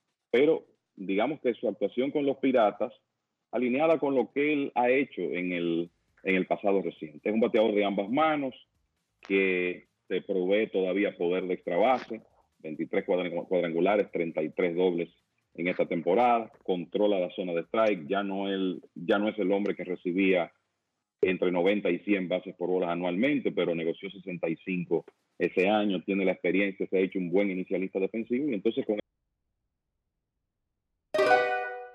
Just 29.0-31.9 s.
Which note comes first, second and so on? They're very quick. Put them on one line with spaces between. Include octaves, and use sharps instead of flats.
D#5 G4 C5 B4 F#5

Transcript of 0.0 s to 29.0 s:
pero digamos que su actuación con los Piratas, alineada con lo que él ha hecho en el, en el pasado reciente. Es un bateador de ambas manos que te provee todavía poder de extra base, 23 cuadrangulares, 33 dobles en esta temporada, controla la zona de strike, ya no, él, ya no es el hombre que recibía entre 90 y 100 bases por bolas anualmente, pero negoció 65 ese año, tiene la experiencia, se ha hecho un buen inicialista defensivo y entonces con